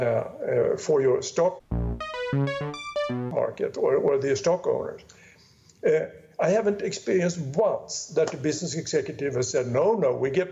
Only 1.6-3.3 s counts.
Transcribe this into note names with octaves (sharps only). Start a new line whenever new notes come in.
A#1
D#5
B4
C#3
C#5
D3
D6
D5
B2